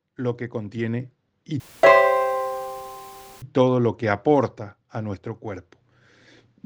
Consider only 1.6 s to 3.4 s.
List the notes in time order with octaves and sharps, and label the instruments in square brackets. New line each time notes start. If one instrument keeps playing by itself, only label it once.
[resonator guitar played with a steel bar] G4 C5 [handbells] C#5 E5